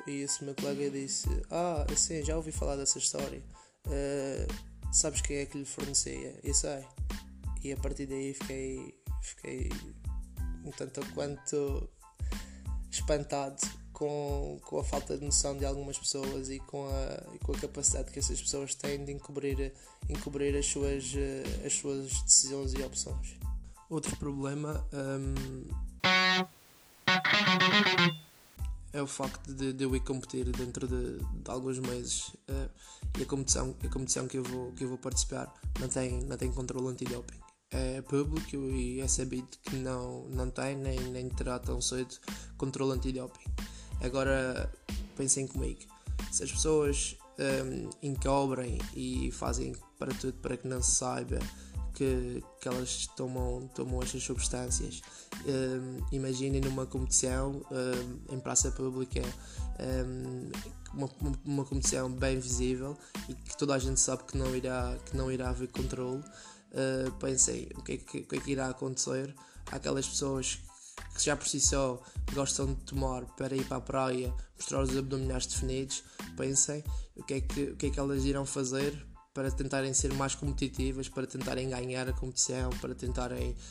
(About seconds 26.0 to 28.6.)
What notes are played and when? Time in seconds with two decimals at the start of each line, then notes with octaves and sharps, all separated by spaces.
26.05 F#3
27.08 F#3
27.34 G#3
27.47 F#3
27.61 F#3
27.73 G#3
27.86 F#3
27.98 F3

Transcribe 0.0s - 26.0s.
e esse meu colega disse: Ah, assim, já ouvi falar dessa história. Uh, sabes quem é que lhe fornecia? Eu sei. E a partir daí fiquei, fiquei um tanto quanto espantado com, com a falta de noção de algumas pessoas e com a, e com a capacidade que essas pessoas têm de encobrir, encobrir as, suas, as suas decisões e opções. Outro problema um,